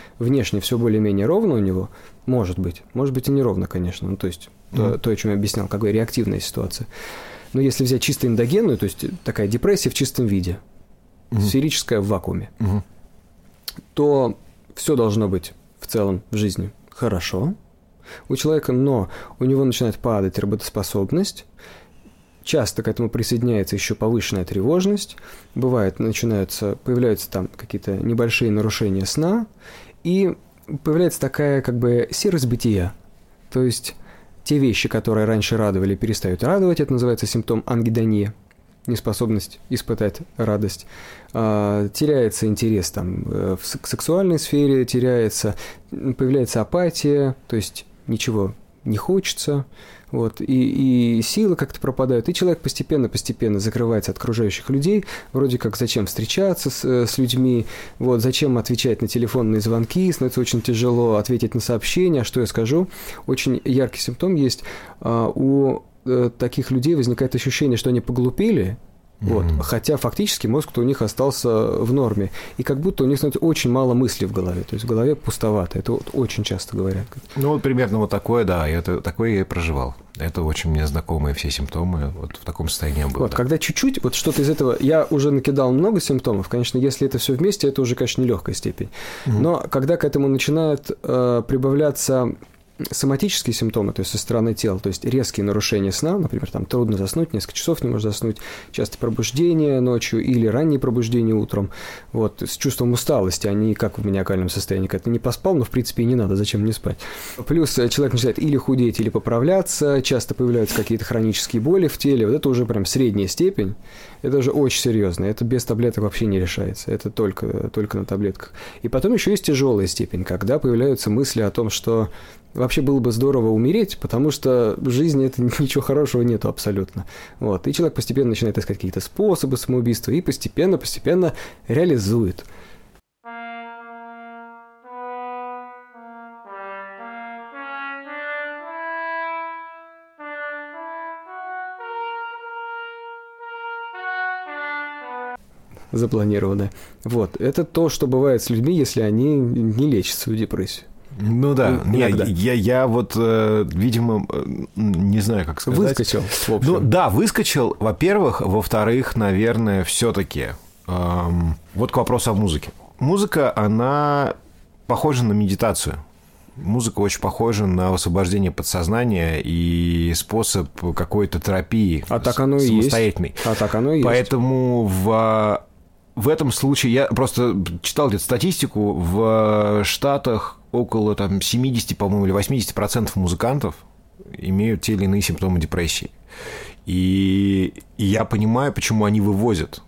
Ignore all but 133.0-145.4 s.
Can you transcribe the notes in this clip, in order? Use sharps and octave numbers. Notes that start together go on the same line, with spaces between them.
A#3
A#3
B3
A#3
G3
A#3
C#4
D4
E4
D4
E4
F#4
A#4
A#4
A#4
F#4
D4
B3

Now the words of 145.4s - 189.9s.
запланированное. Вот. Это то, что бывает с людьми, если они не лечат свою депрессию. Ну да, Иногда. я, я, я вот, э, видимо, э, не знаю, как сказать. Выскочил, в общем. Ну да, выскочил, во-первых. Во-вторых, наверное, все-таки эм, вот к вопросу о музыке. Музыка, она похоже на медитацию. Музыка очень похожа на освобождение подсознания и способ какой-то терапии а так оно. И есть. А так оно и Поэтому есть. в в этом случае я просто читал где-то статистику в Штатах около там 70, по-моему, или 80 процентов музыкантов имеют те или иные симптомы депрессии. И, и я понимаю, почему они вывозят.